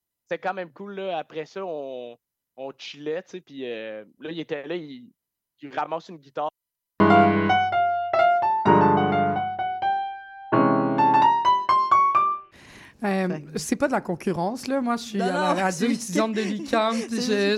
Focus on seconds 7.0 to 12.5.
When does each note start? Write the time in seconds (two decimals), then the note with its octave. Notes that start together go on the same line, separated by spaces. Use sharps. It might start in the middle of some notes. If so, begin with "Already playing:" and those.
Already playing: G2 E3 G#3
7.10 F5
7.49 F#5
7.72 F5
8.13 E5
8.19 F5
8.42 A5
8.65 G2 D3 F3 G#3 A#5
8.81 A5
8.97 F#5
9.12 F5
9.36 F#5
9.59 F#5
9.82 G5
10.52 C3 E3 G#3 C#4
10.98 A5
11.14 A5
11.22 A#5
11.45 B5
11.69 C6
11.91 C#6
12.15 D6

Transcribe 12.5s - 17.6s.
Euh, c'est pas de la concurrence, là. Moi, je suis Non, à la non, radio c'est- étudiante de l'UQAM, puis c'est je,